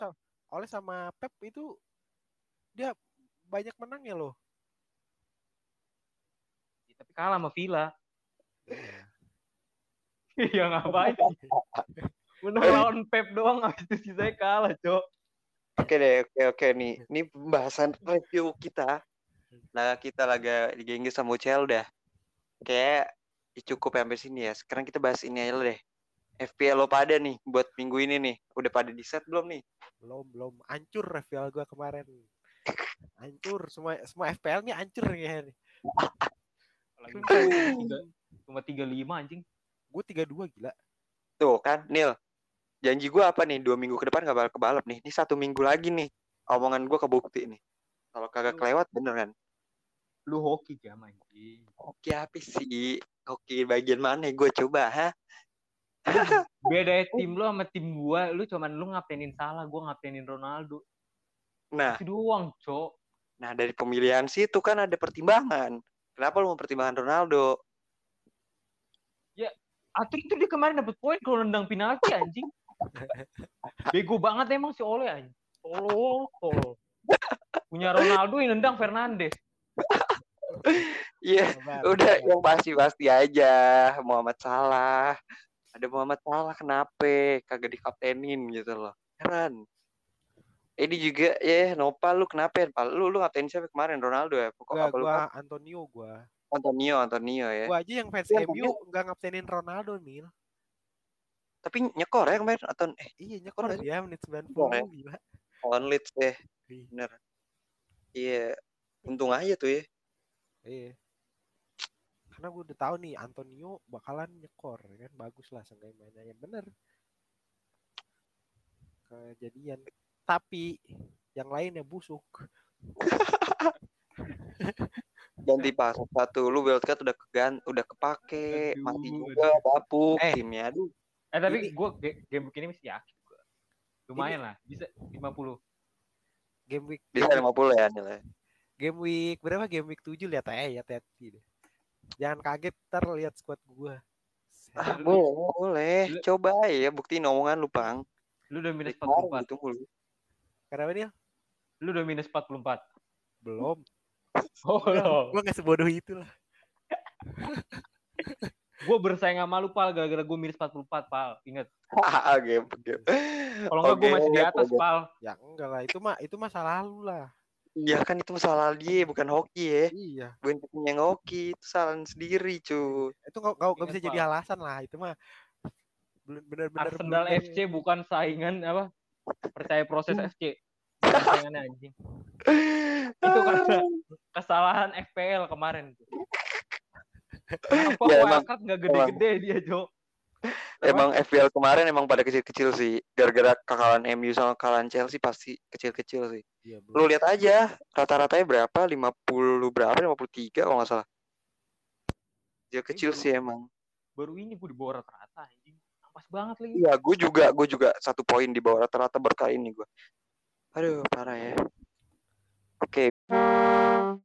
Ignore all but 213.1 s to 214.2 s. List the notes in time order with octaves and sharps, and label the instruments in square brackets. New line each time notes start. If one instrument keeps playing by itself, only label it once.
[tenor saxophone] G3 [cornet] A#3